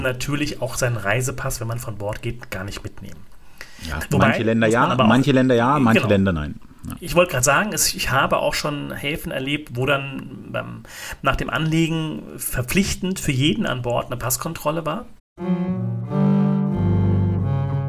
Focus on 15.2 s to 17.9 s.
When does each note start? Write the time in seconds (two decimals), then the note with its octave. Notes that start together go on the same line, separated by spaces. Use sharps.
15.39 F3 F#3
15.73 A#2
16.07 D3 G3
16.69 G1 F3
17.42 C#3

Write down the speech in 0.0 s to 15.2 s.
natürlich auch seinen Reisepass, wenn man von Bord geht, gar nicht mitnehmen. Ja, Wobei, manche Länder ja, aber auch- manche Länder ja, manche Genau. Länder nein. Ja. Ich wollte gerade sagen, ich habe auch schon Häfen erlebt, wo dann beim, nach dem Anlegen verpflichtend für jeden an Bord eine Passkontrolle war.